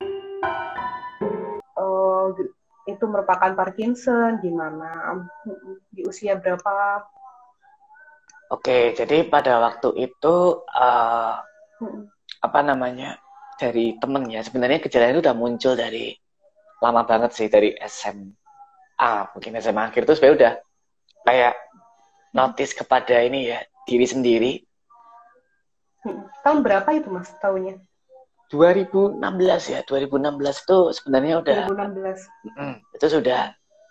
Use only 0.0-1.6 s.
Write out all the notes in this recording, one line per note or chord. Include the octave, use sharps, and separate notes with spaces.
G4 F7
E5 F#5 G5 A#5 E6 F#6
B5 A6
F#3 G#3 A3 G#4 A4 C5